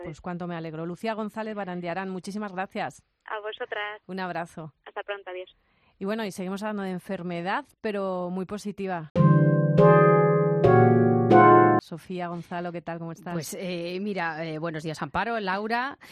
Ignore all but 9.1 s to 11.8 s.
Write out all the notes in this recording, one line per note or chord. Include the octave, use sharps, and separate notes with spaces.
D3 E3 G3 C5
E3 F#3 G#4 C5 D5
A#2 F#4 G4 C#5 F5
G#3 D#4 F4 A4 C5 F#5